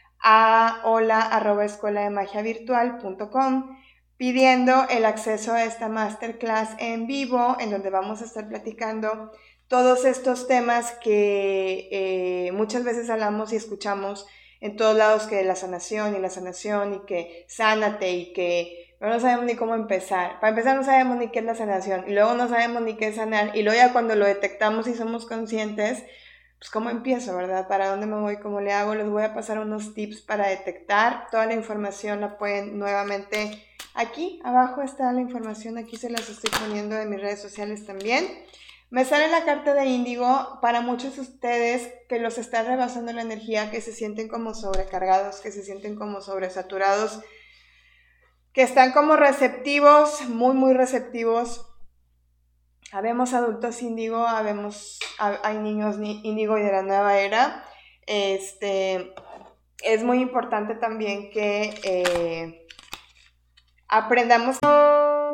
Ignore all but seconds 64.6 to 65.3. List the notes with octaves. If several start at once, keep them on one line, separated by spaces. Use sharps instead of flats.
D4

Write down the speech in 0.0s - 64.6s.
a hola arroba escuela de magia virtual.com pidiendo el acceso a esta masterclass en vivo en donde vamos a estar platicando todos estos temas que eh, muchas veces hablamos y escuchamos en todos lados que la sanación y la sanación y que sánate y que no sabemos ni cómo empezar. Para empezar no sabemos ni qué es la sanación y luego no sabemos ni qué es sanar y luego ya cuando lo detectamos y somos conscientes, pues cómo empiezo, ¿verdad? ¿Para dónde me voy? ¿Cómo le hago? Les voy a pasar unos tips para detectar. Toda la información la pueden nuevamente aquí, abajo está la información, aquí se las estoy poniendo en mis redes sociales también. Me sale la carta de índigo para muchos de ustedes que los está rebasando la energía, que se sienten como sobrecargados, que se sienten como sobresaturados, que están como receptivos, muy, muy receptivos habemos adultos índigo, hay niños índigo y de la nueva era. Este, es muy importante también que eh, aprendamos